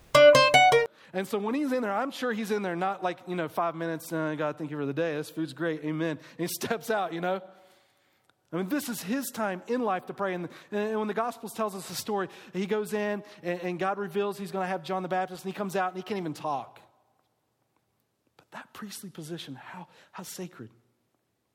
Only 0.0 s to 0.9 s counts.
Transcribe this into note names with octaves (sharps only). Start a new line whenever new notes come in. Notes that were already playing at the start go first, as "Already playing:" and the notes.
D4
C5
F#5
A#4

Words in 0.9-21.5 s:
And so when he's in there, I'm sure he's in there not like, you know, five minutes, uh, God, thank you for the day. This food's great. Amen. And he steps out, you know. I mean, this is his time in life to pray. And, and when the Gospels tells us the story, he goes in and, and God reveals he's going to have John the Baptist, and he comes out and he can't even talk that priestly position, how, how sacred.